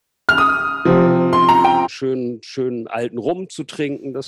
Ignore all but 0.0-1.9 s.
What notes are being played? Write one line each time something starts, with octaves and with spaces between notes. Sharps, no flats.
F6
D#6
C3 F3 C4
C6
A#5
G5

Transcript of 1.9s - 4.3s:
schönen, schönen alten Rum zu trinken, das,